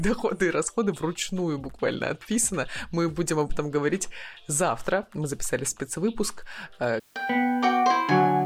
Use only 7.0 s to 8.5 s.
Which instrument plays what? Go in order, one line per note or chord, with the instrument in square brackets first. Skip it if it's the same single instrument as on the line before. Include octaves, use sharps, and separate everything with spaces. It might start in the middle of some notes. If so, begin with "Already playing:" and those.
[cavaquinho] G5
[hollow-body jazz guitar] B3
[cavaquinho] F#4 G5 D6
E4 C5
[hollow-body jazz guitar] D3 F#3 [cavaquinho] G#5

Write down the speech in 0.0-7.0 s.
доходы и расходы вручную буквально отписано. Мы будем об этом говорить завтра. Мы записали спецвыпуск э,